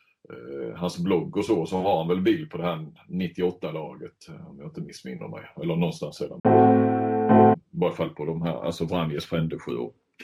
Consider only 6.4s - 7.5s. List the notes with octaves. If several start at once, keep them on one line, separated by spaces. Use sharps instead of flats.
A2 A3 C4 F#4
A2 A3 C4 F#4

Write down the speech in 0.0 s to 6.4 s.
eh, hans blogg och så, så har han väl bild på det här 98-laget om jag inte missminner mig. Eller någonstans sedan.